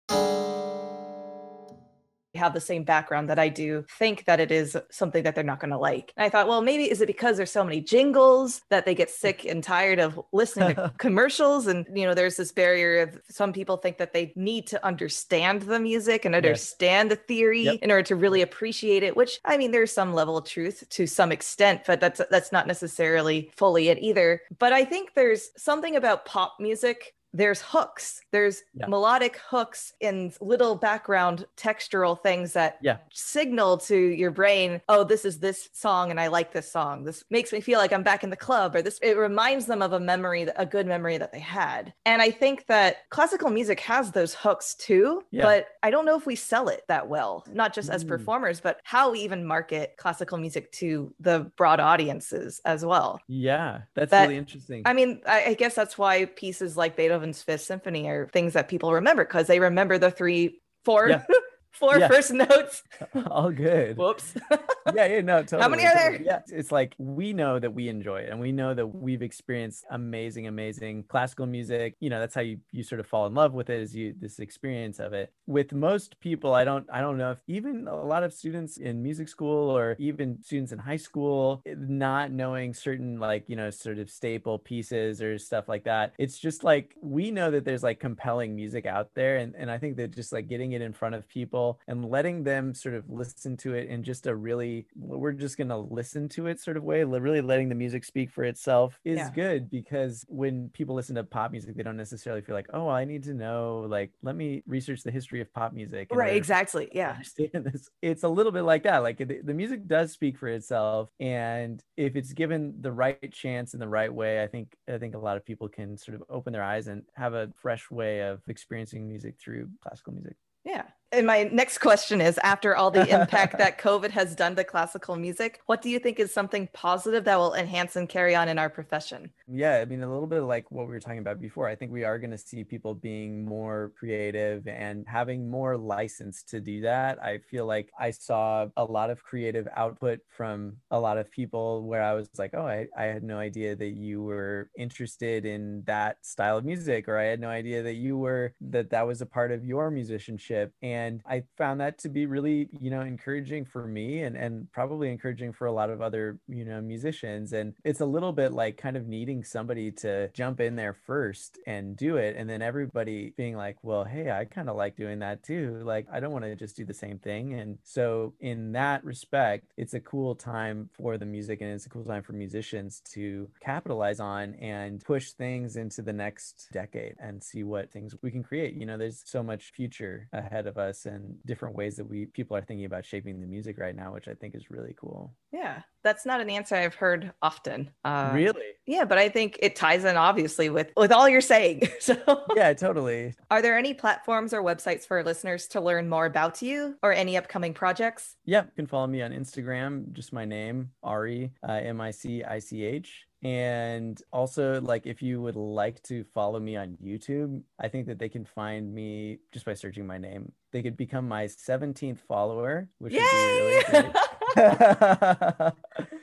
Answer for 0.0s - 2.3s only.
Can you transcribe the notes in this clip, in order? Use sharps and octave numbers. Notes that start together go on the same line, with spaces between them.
D3 G3 G#3 G#4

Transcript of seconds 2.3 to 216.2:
have the same background background that I do think that it is something that they're not going to like. And I thought, well, maybe is it because there's so many jingles that they get sick and tired of listening to commercials? And, you know, there's this barrier of some people think that they need to understand the music and understand yes. the theory yep. in order to really appreciate it, which I mean, there's some level of truth to some extent, but that's that's not necessarily fully it either. But I think there's something about pop music there's hooks there's yeah. melodic hooks and little background textural things that yeah. signal to your brain oh this is this song and i like this song this makes me feel like i'm back in the club or this it reminds them of a memory a good memory that they had and i think that classical music has those hooks too yeah. but i don't know if we sell it that well not just as mm. performers but how we even market classical music to the broad audiences as well yeah that's that, really interesting i mean I, I guess that's why pieces like beethoven Beethoven's Fifth Symphony are things that people remember because they remember the three, four, yeah. four yeah. first notes. All good. Whoops. yeah, yeah, no, totally. How many are there? Yeah, it's like we know that we enjoy it, and we know that we've experienced amazing, amazing classical music. You know, that's how you you sort of fall in love with it, is you this experience of it. With most people, I don't I don't know if even a lot of students in music school or even students in high school, not knowing certain like you know sort of staple pieces or stuff like that. It's just like we know that there's like compelling music out there, and and I think that just like getting it in front of people people and letting them sort of listen to it in just a really we're just going to listen to it sort of way really letting the music speak for itself is yeah. good because when people listen to pop music they don't necessarily feel like oh i need to know like let me research the history of pop music right exactly yeah. understand this. It's a little bit like that like the, the music does speak for itself and if it's given the right chance in the right way i think i think a lot of people can sort of open their eyes and have a fresh way of experiencing music through classical music. Yeah and my next question is after all the impact that COVID has done to classical music, what do you think is something positive that will enhance and carry on in our profession? Yeah, I mean, a little bit like what we were talking about before. I think we are going to see people being more creative and having more license to do that. I feel like I saw a lot of creative output from a lot of people where I was like, oh, I, I had no idea that you were interested in that style of music, or I had no idea that you were, that that was a part of your musicianship. And and i found that to be really you know encouraging for me and and probably encouraging for a lot of other you know musicians. And it's a little bit like kind of needing somebody to jump in there first and do it. And then everybody being like well hey i kind of like doing that too. Like i don't want to just do the same thing. And so in that respect it's a cool time for the music and it's a cool time for musicians to capitalize on and push things into the next decade and see what things we can create. You know there's so much future ahead of us us and different ways that we people are thinking about shaping the music right now, which I think is really cool. Yeah, that's not an answer I've heard often. Uh, really? Yeah, but I think it ties in obviously with with all you're saying. so yeah, totally. Are there any platforms or websites for listeners to learn more about you or any upcoming projects? Yeah, you can follow me on Instagram, just my name, Ari, uh, M I C I C H and also like if you would like to follow me on youtube i think that they can find me just by searching my name they could become my 17th follower which Yay! would be really great i